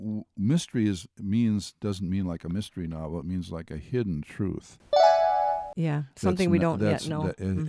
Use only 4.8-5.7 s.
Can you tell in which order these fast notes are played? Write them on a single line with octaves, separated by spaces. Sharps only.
D5 F#5 E5 G#5